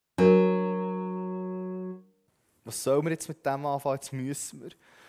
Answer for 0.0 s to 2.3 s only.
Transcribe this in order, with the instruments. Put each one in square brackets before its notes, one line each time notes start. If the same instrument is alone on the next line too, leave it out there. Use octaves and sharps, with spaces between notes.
[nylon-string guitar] F#3 [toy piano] D4 A#4